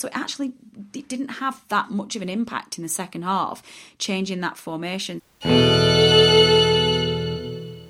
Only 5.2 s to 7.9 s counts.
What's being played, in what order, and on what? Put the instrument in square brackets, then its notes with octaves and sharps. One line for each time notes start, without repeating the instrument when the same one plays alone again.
[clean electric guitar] E2 B2 [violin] A4 F#6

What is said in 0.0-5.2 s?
So it actually it didn't have that much of an impact in the second half, changing that formation.